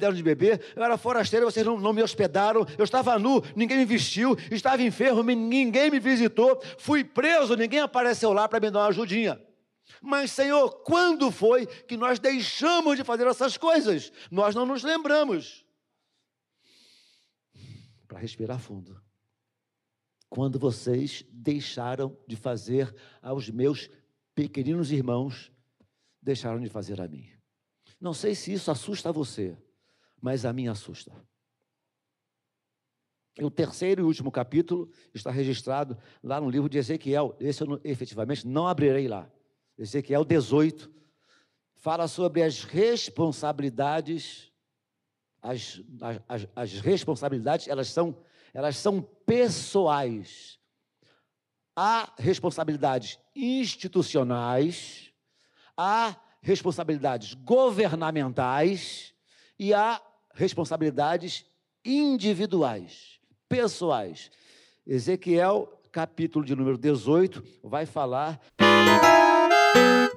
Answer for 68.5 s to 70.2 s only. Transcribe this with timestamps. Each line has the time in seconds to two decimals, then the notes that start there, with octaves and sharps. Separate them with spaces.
68.60 G#2 F4 G#4 B4 D5
68.87 D#4 E4 B4
69.03 F4 E5 G#5
69.50 G#4 F5 E6 G6
69.75 F#3 B3 B4